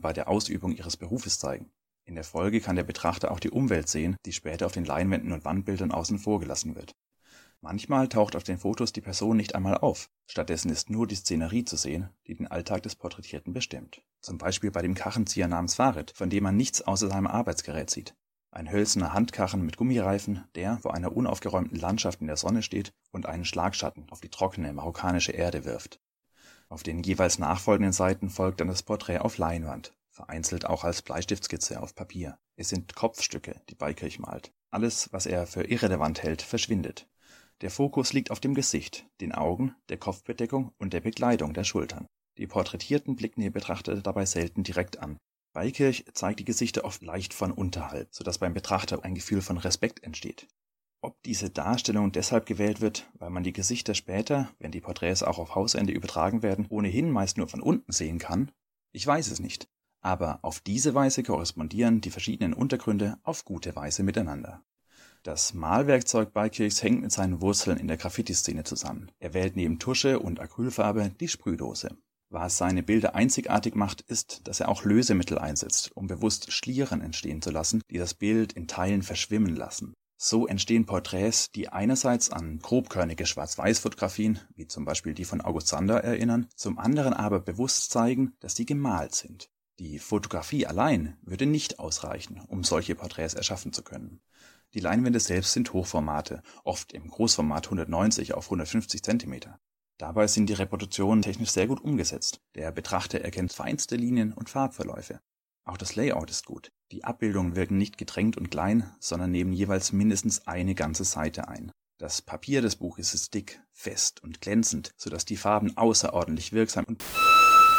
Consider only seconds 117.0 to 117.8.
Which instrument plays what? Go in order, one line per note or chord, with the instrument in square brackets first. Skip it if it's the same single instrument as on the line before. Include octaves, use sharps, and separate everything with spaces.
[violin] E6